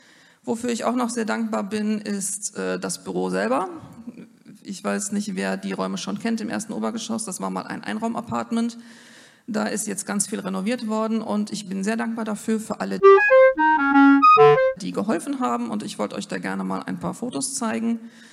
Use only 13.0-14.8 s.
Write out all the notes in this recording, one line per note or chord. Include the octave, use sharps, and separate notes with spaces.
G4
G#5
C5
D#4
C#4
C#4
D#6
D3
C5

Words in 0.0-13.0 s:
Wofür ich auch noch sehr dankbar bin, ist äh, das Büro selber. Ich weiß nicht, wer die Räume schon kennt im ersten Obergeschoss. Das war mal ein Einraumapartment. Da ist jetzt ganz viel renoviert worden und ich bin sehr dankbar dafür, für alle,